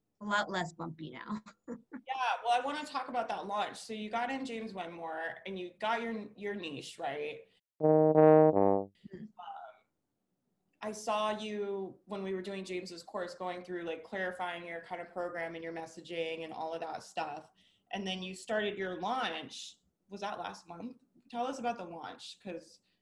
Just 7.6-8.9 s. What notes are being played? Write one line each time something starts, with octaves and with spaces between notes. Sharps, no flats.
D#3
D#3
G2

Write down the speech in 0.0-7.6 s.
a lot less bumpy now. yeah, well, I want to talk about that launch. So you got in James Wedmore and you got your your niche right.